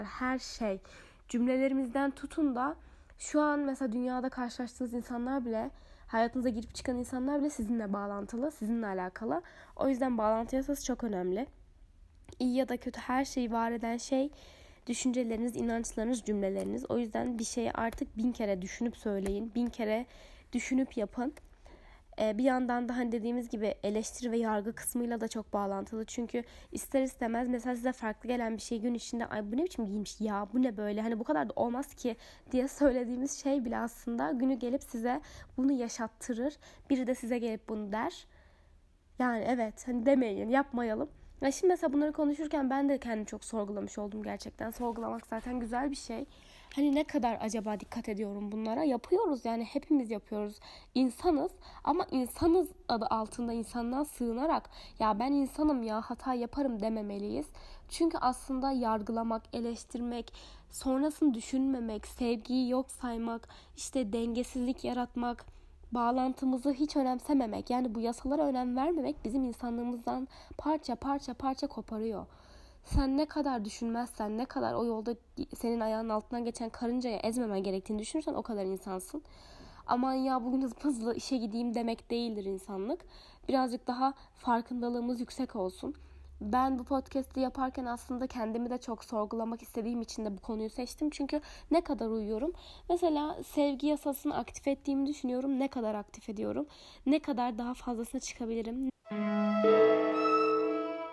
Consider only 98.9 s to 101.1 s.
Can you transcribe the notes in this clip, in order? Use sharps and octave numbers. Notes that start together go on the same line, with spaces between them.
G#3 E5
D#4 A4 B4
E6
E4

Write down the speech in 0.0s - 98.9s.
Her şey. Cümlelerimizden tutun da şu an mesela dünyada karşılaştığınız insanlar bile hayatınıza girip çıkan insanlar bile sizinle bağlantılı, sizinle alakalı. O yüzden bağlantı yasası çok önemli. İyi ya da kötü her şeyi var eden şey düşünceleriniz, inançlarınız, cümleleriniz. O yüzden bir şeyi artık bin kere düşünüp söyleyin. Bin kere düşünüp yapın. Ee, bir yandan da hani dediğimiz gibi eleştiri ve yargı kısmıyla da çok bağlantılı. Çünkü ister istemez mesela size farklı gelen bir şey gün içinde ay bu ne biçim giymiş ya bu ne böyle hani bu kadar da olmaz ki diye söylediğimiz şey bile aslında günü gelip size bunu yaşattırır. Biri de size gelip bunu der. Yani evet hani demeyin yapmayalım. Ya şimdi mesela bunları konuşurken ben de kendimi çok sorgulamış oldum gerçekten. Sorgulamak zaten güzel bir şey. Hani ne kadar acaba dikkat ediyorum bunlara? Yapıyoruz yani hepimiz yapıyoruz. İnsanız ama insanız adı altında insanlığa sığınarak ya ben insanım ya hata yaparım dememeliyiz. Çünkü aslında yargılamak, eleştirmek, sonrasını düşünmemek, sevgiyi yok saymak, işte dengesizlik yaratmak, bağlantımızı hiç önemsememek yani bu yasalara önem vermemek bizim insanlığımızdan parça parça parça koparıyor. Sen ne kadar düşünmezsen, ne kadar o yolda senin ayağının altından geçen karıncaya ezmemen gerektiğini düşünürsen o kadar insansın. Aman ya bugün hızlı hızlı işe gideyim demek değildir insanlık. Birazcık daha farkındalığımız yüksek olsun ben bu podcast'i yaparken aslında kendimi de çok sorgulamak istediğim için de bu konuyu seçtim. Çünkü ne kadar uyuyorum. Mesela sevgi yasasını aktif ettiğimi düşünüyorum. Ne kadar aktif ediyorum? Ne kadar daha fazlasına çıkabilirim?